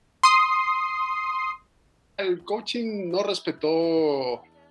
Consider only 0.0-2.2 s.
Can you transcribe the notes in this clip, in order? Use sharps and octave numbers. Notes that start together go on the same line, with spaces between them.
C6 D#6 C7